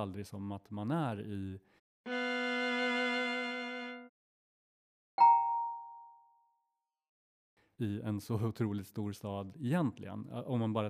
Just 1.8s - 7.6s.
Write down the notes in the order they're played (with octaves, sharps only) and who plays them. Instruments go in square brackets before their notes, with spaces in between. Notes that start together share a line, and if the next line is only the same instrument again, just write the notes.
[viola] B3 F5
[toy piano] G5 A#5